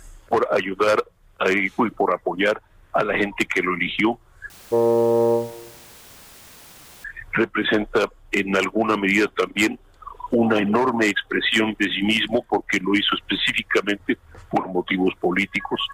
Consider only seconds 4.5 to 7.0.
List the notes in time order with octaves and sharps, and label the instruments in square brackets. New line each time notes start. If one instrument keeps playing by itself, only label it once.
[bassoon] A#2